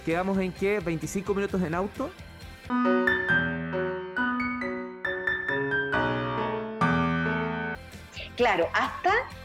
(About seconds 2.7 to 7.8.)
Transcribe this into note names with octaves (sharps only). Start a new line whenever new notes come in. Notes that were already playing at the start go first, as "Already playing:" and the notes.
Already playing: B3
F#3
A6
E2 G6
F#3
B3 F#6
C#7
F#3 B6
F#3 A6
A6
C#3 A6
G6
B1 F#6
A3
E2 D6
A3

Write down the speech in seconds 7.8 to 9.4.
Claro, hasta